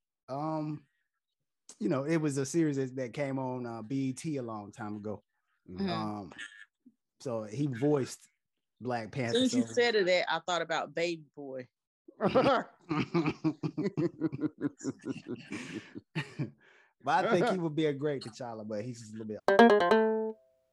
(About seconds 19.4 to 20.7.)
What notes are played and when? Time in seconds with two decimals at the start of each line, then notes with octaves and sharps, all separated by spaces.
19.48 G3
19.59 A#3
19.70 G#3
19.80 F3
19.91 A3